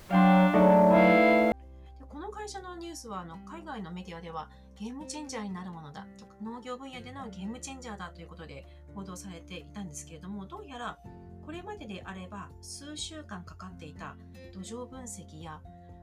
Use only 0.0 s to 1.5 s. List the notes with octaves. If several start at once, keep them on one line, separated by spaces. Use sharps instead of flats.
F#3 D4 F5 G5 C6
F#3 A3 D#4 D5 F#5
E4 B4 E5 F5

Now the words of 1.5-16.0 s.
でこの会社のニュースはあの海外のメディアではゲームチェンジャーになるものだとか農業分野でのゲームチェンジャーだということで報道されていたんですけれどもどうやらこれまでであれば数週間かかっていた土壌分析や